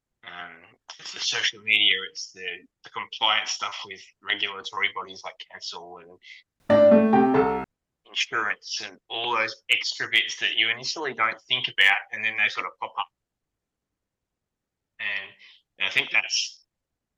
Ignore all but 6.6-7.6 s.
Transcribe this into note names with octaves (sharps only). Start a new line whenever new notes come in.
A2 D4 D5
A3
C3 G4 G5
C2 A4 A5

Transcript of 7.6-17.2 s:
insurance and all those extra bits that you initially don't think about, and then they sort of pop up. And, and I think that's